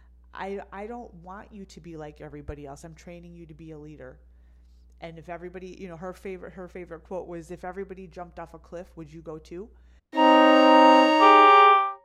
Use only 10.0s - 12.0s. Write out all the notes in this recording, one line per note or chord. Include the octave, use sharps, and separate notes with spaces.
C4 D#4 C#5 A#5
G4 G#4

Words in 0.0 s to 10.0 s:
I I don't want you to be like everybody else. I'm training you to be a leader. And if everybody, you know, her favorite her favorite quote was if everybody jumped off a cliff, would you go too?